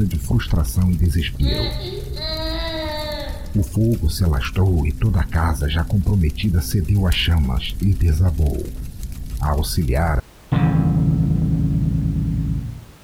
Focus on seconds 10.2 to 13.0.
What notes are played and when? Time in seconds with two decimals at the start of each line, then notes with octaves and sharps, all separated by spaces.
10.52 D#1 A1 F2 C#3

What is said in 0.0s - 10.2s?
de frustração e desespero. O fogo se alastrou e toda a casa, já comprometida, cedeu às chamas e desabou. A auxiliar